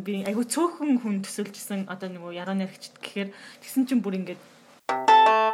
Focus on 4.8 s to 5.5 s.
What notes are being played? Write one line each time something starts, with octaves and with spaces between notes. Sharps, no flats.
C3
C3 A4
A3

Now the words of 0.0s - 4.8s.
би айгүй цөөхөн хүн төсөлжсэн одоо нөгөө яруу найрагчд гэхээр тэгсэн чинь бүр ингээд